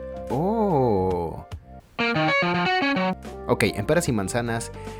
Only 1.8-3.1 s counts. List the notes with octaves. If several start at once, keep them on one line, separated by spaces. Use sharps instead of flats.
A#3
D#3
C#5
F3
F3
F#4
C#4
F#3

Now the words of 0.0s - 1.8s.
Oh,